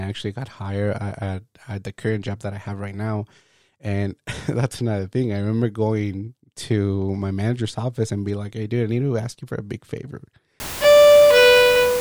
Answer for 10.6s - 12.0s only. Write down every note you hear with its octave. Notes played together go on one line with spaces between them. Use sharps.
D5
B4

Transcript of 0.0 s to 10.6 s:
I actually got hired at, at, at the current job that I have right now. And that's another thing. I remember going to my manager's office and be like, "Hey, dude, I need to ask you for a big favor."